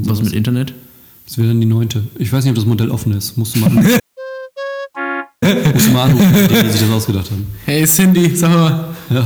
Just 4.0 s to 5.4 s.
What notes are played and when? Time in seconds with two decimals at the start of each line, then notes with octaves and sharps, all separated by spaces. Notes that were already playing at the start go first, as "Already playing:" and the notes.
4.17 C5
4.57 C#5
4.96 C#4 F4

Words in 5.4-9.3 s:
musst du mal anrufen, die sich das ausgedacht haben. Hey Cindy, sag mal, ja.